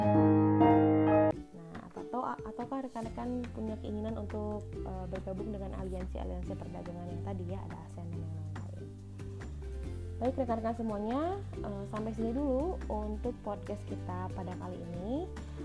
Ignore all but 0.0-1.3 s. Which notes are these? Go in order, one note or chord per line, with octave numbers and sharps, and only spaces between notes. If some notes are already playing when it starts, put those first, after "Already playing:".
Already playing: G#2 D#5 G#5
D#3
D#3 F5 A#5
D#5 G#5